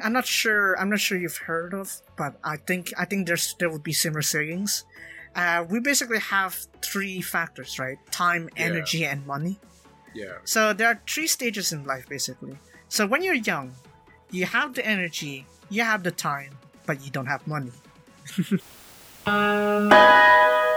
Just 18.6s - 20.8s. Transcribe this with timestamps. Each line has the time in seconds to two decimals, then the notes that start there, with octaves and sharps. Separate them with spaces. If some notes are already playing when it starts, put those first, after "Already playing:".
19.27 G#3
19.91 B4 D#5 G#5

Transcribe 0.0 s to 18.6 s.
I'm not sure. I'm not sure you've heard of, but I think I think there's there would be similar sayings. Uh, we basically have three factors, right? Time, Yeah. energy, and money. Yeah. So there are three stages in life, basically. So when you're young, you have the energy, you have the time, but you don't have money.